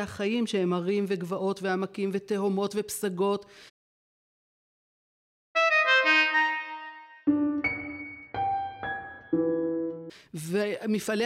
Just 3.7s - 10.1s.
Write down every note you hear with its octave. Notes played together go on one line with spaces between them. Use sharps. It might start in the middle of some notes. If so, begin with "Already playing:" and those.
E5
D#5
C5
D#4
A#5
D4
C#7
G5
G#6
E3